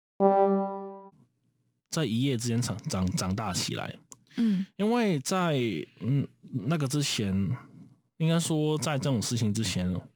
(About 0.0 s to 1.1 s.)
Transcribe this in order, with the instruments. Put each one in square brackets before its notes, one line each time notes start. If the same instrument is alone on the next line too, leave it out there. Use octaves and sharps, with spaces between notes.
[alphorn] G3